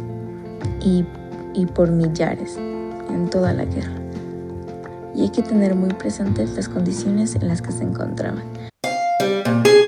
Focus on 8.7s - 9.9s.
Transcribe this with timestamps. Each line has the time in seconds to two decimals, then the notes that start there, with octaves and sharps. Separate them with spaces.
8.84 F5
9.20 G3
9.45 A#2
9.65 G#4